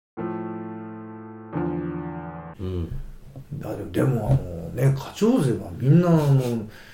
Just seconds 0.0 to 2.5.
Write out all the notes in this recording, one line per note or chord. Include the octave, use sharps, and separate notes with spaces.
A2 F3 A3
E2 D3 F3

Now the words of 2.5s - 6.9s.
どうん。だでもでもあのね課長勢はみんなあの